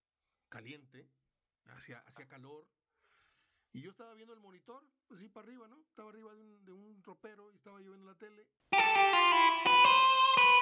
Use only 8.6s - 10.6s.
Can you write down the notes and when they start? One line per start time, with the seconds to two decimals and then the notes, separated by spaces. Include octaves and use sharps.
8.73 G4
8.78 A4
8.95 G4
9.13 F4
9.32 E4
9.67 B4
9.84 C5
10.37 B4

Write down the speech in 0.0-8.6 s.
caliente, hacía, hacía calor. Y yo estaba viendo el monitor, así para arriba, ¿no? Estaba arriba de un, de un tropero y estaba yo viendo la tele.